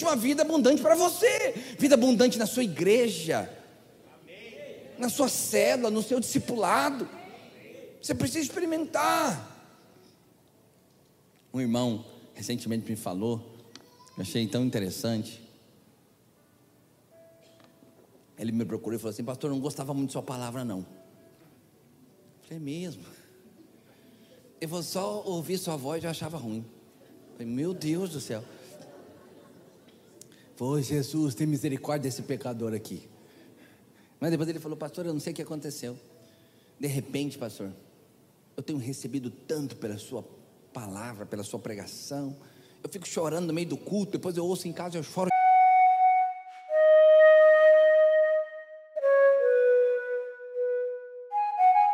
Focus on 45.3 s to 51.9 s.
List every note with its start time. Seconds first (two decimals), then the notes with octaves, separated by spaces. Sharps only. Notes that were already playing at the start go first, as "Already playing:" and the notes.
Already playing: F#5
46.70 D#5
48.96 D#5
49.01 C#5
49.40 B4
50.55 B4
51.32 G#5
51.58 F#5
51.74 G#5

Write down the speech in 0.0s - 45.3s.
uma vida abundante para você, vida abundante na sua igreja, na sua célula, no seu discipulado. Você precisa experimentar. Um irmão recentemente me falou, eu achei tão interessante ele me procurou e falou assim: Pastor, não gostava muito de sua palavra, não. Eu falei: É mesmo. Eu vou só ouvir sua voz eu achava ruim. Eu falei: Meu Deus do céu. Foi Jesus, tem misericórdia desse pecador aqui. Mas depois ele falou: Pastor, eu não sei o que aconteceu. De repente, pastor, eu tenho recebido tanto pela sua palavra, pela sua pregação eu fico chorando no meio do culto, depois eu ouço em casa, eu choro